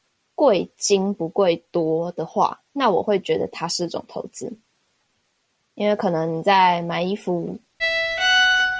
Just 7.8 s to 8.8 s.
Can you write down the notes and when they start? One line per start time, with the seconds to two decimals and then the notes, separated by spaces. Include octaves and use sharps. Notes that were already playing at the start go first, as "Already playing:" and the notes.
Already playing: E5
8.19 F#5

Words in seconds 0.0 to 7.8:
贵精不贵多的话，那我会觉得它是一种投资，因为可能你在买衣服